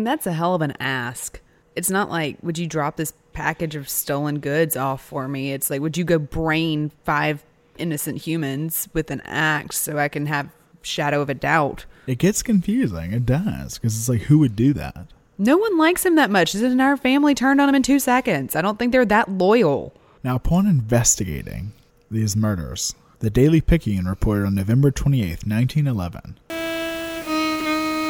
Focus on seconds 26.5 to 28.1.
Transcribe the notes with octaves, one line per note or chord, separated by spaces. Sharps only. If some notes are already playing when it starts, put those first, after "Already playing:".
Already playing: E4
D#4
D#4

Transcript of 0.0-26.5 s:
that's a hell of an ask. It's not like, would you drop this package of stolen goods off for me? It's like, would you go brain five innocent humans with an axe so I can have shadow of a doubt? It gets confusing. It does. Because it's like, who would do that? No one likes him that much. His entire family turned on him in two seconds. I don't think they're that loyal. Now, upon investigating these murders, the Daily Picayune reported on November 28th, 1911,